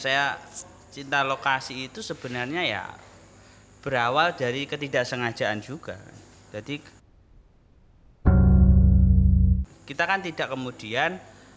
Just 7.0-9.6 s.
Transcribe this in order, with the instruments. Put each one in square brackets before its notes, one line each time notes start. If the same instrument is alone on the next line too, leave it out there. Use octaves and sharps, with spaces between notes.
[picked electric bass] D#1 C2 F#2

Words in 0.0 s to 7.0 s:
saya cinta lokasi itu sebenarnya ya berawal dari ketidaksengajaan juga. Jadi